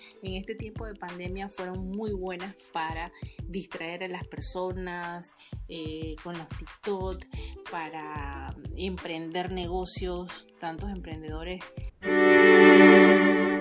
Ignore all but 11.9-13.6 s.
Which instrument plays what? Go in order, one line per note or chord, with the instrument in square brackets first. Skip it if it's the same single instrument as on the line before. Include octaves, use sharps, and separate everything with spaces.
[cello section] G3 D4 F#4 A4